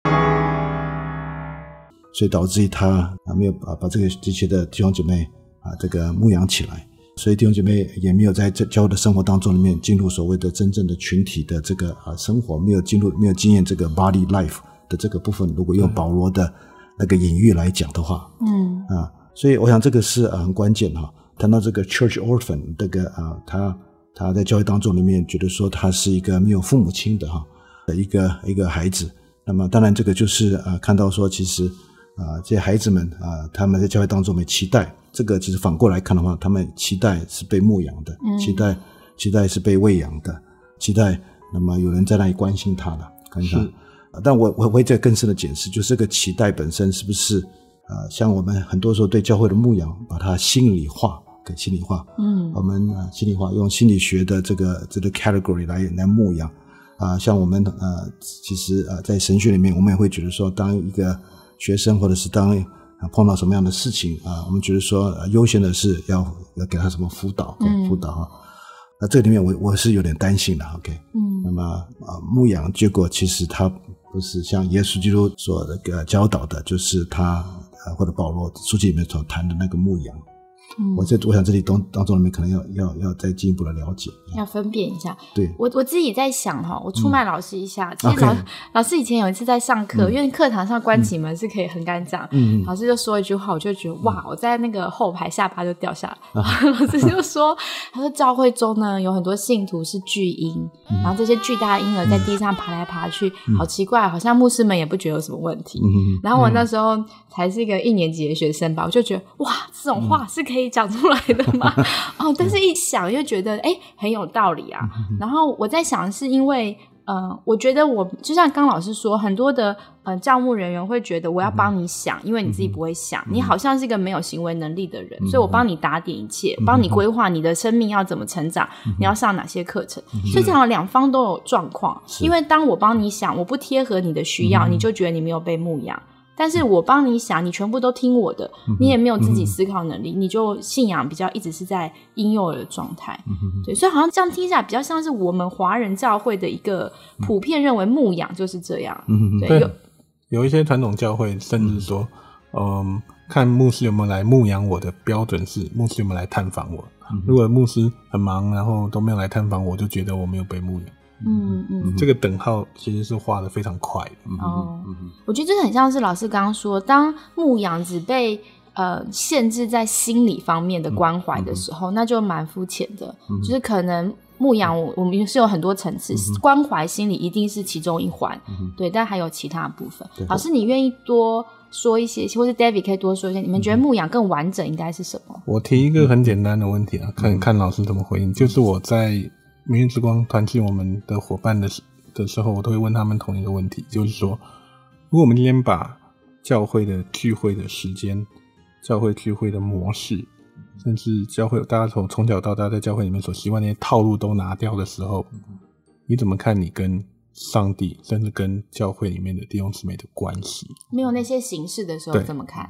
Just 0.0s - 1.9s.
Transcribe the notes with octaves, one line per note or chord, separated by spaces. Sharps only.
C2 D#3 E3 D4 G#4 C#6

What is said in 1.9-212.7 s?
所以导致于他啊没有把把这个这些的弟兄姐妹啊这个牧养起来，所以弟兄姐妹也没有在这教会的生活当中里面进入所谓的真正的群体的这个啊生活，没有进入没有经验这个 body life 的这个部分。如果用保罗的那个隐喻来讲的话，嗯啊。所以我想这个是很关键哈。谈到这个 church orphan 这个啊，他 他在教育当中里面觉得说他是一个没有父母亲的哈的一个一个孩子。那么当然这个就是啊，看到说其实啊这些孩子们啊他们在教育当中没期待，这个其实反过来看的话，他们期待是被牧养的，期待期待是被喂养的，期待那么有人在那里关心他的，看他。但我我会再更深的解释，就是这个期待本身是不是？啊，像我们很多时候对教会的牧养，把它心理化，给心理化。嗯，我们啊，心理化用心理学的这个这个 category 来来牧养。啊，像我们呃，其实呃，在神学里面，我们也会觉得说，当一个学生或者是当碰到什么样的事情啊，我们觉得说优先的是要要给他什么辅导，辅导啊。那这里面我我是有点担心的。OK，嗯，那么啊，牧养结果其实他不是像耶稣基督所那个教导的，就是他。或者保罗书信里面所谈的那个牧羊。我这我想这里当当中里面可能要要要再进一步的了解，要分辨一下。对，我我自己在想哈，我出卖老师一下。其实老老师以前有一次在上课，因为课堂上关起门是可以很敢讲，老师就说一句话，我就觉得哇，我在那个后排下巴就掉下来。老师就 说，他说教会中呢有很多信徒是巨婴，然后这些巨大婴儿在地上爬来爬去，好奇怪，好像牧师们也不觉得有什么问题。然后我那时候才是一个一年级的学生吧，我就觉得哇，这种话是可以。讲出来的嘛？哦，但是一想又觉得哎很有道理啊。然后我在想，是因为呃，我觉得我就像刚老师说，很多的呃教务人员会觉得我要帮你想，因为你自己不会想，你好像是一个没有行为能力的人，所以我帮你打点一切，帮你规划你的生命要怎么成长，你要上哪些课程。所以这样两方都有状况。因为当我帮你想，我不贴合你的需要，你就觉得你没有被牧养。但是我帮你想，你全部都听我的，你也没有自己思考能力，你就信仰比较一直是在婴幼儿的状态。对，所以好像这样听起来，比较像是我们华人教会的一个普遍认为牧养就是这样。对，有有一些传统教会甚至说，嗯，看牧师有没有来牧养我的标准是牧师有没有来探访我。如果牧师很忙，然后都没有来探访，我就觉得我没有被牧养。嗯嗯，这个等号其实是画的非常快的。哦，我觉得这很像是老师刚刚说，当牧羊只被呃限制在心理方面的关怀的时候，那就蛮肤浅的。就是可能牧羊我我们是有很多层次，关怀心理一定是其中一环，对，但还有其他部分。老师，你愿意多说一些，或者 David 可以多说一些？你们觉得牧养更完整应该是什么？我提一个很简单的问题啊，看看老师怎么回应。就是我在。明日之光团聚我们的伙伴的时的时候，我都会问他们同一个问题，就是说，如果我们今天把教会的聚会的时间、教会聚会的模式，甚至教会大家从从小到大在教会里面所习惯那些套路都拿掉的时候，你怎么看你跟上帝，甚至跟教会里面的弟兄姊妹的关系？没有那些形式的时候，怎么看？